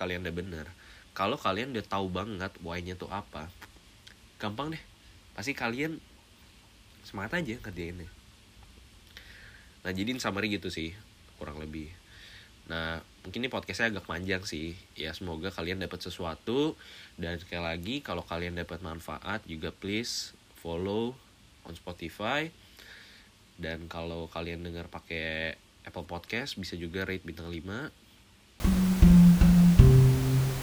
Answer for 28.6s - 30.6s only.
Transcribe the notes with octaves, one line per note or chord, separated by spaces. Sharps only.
F#3
F3
F3
C3